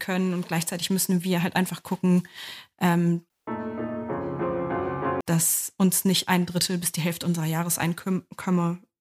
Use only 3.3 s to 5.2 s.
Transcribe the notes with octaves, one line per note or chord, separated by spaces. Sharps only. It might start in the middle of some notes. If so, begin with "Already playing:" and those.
A#2 A3 D#4
A#2 A3 D#4
C#2 C#3 F3 C4
C#2 C#3 F3 C4
C#2 C#3 F#3 C4 F4
C#3 F#3 C4 F4